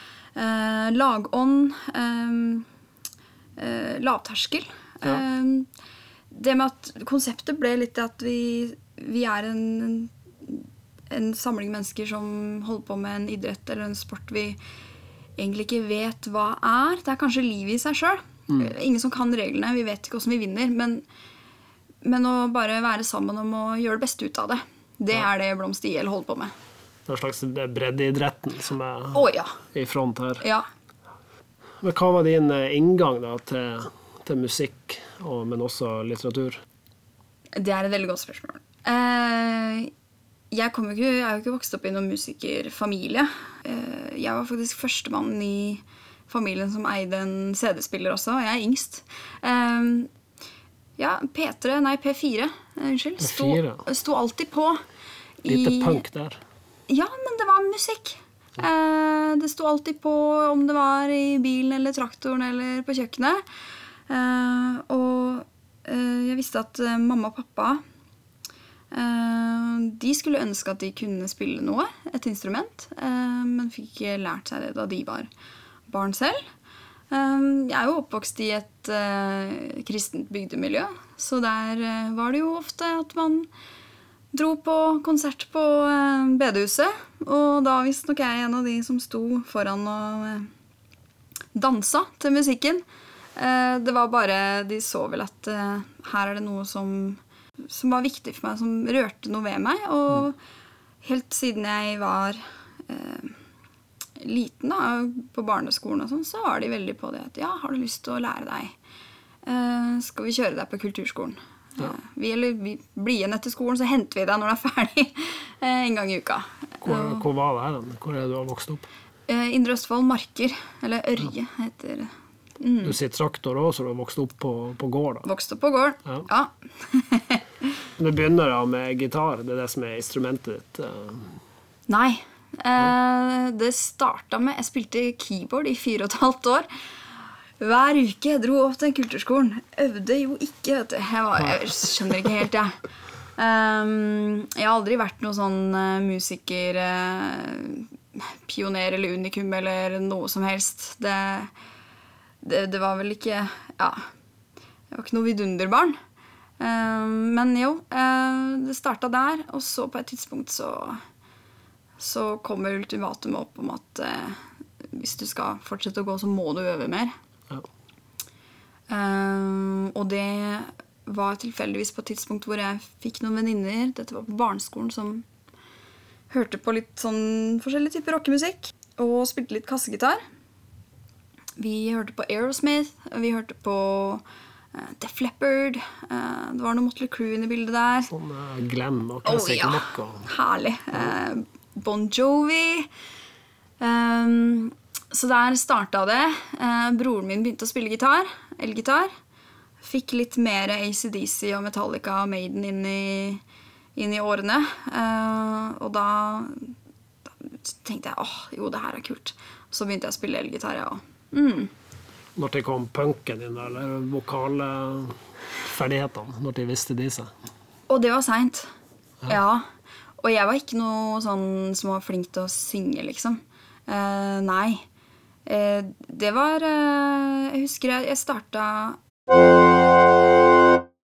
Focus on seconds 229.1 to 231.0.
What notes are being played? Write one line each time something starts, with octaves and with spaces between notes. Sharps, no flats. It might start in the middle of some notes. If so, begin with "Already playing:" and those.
F2 C5 F#5